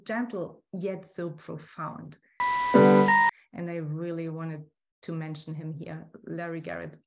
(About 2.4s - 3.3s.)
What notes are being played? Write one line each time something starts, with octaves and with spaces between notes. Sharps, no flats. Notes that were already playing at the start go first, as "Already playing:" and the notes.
Already playing: B5 B6
D3 G3 B3
A#5 A#6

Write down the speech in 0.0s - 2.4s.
gentle yet so profound,